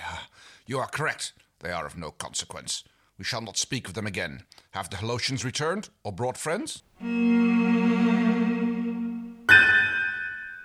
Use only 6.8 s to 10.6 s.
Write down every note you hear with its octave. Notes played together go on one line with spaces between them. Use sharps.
F#3 A#3
F#6 G6 A6 D#7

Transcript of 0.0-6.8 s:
Yeah, you are correct. They are of no consequence. We shall not speak of them again. Have the Holosians returned or brought friends?